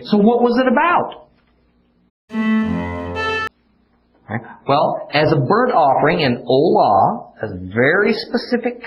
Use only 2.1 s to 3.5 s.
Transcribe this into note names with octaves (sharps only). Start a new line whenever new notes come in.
A3
F2
A4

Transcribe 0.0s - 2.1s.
so what was it about?